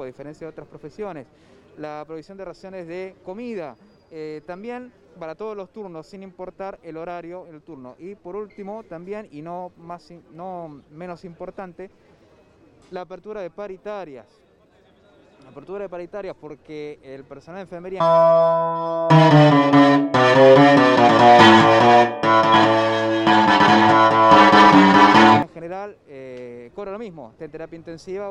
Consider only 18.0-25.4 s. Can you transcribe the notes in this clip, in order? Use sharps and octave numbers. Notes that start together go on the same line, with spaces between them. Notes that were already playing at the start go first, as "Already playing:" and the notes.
Already playing: E3
D#3
D3
C#3
C#3
B2
C3
C#3
B2
A#2
A2
A#2
G#2
A2
A#2
A2
A2
G#2
A2
G#2
G2
G2
G#2
A2
A2
G2
G2
F#2
G2
G#2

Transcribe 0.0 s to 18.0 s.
a diferencia de otras profesiones la provisión de raciones de comida, eh, también para todos los turnos, sin importar el horario, el turno. Y por último, también, y no, más, no menos importante, la apertura de paritarias. Apertura de paritarias porque el personal de enfermería